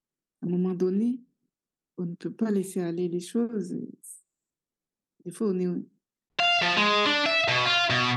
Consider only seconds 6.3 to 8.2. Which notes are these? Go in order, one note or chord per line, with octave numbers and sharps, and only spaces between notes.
F5
F3
G#3
D4
E5
B2
F4
B2